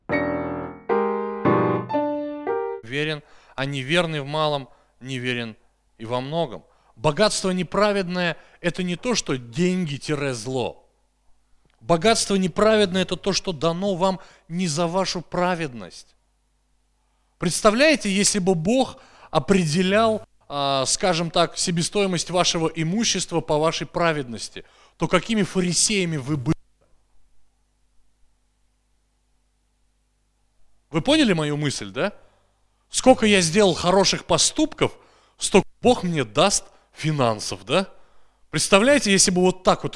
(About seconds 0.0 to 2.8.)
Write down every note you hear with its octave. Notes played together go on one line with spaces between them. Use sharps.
E1 C#4 D4 A#6 C#7
G#3 G4 A#4
G#2 B2 F3 G3 G#3 A#3
D4 A5
G4 A#4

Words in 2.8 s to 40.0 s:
верен, а неверный в малом не верен и во многом. Богатство неправедное– это не то, что деньги-зло. Богатство неправедное– это то, что дано вам не за вашу праведность. Представляете, если бы Бог определял, а, скажем так, себестоимость вашего имущества по вашей праведности, то какими фарисеями вы были? Вы поняли мою мысль, да? Сколько я сделал хороших поступков, столько Бог мне даст финансов, да? Представляете, если бы вот так вот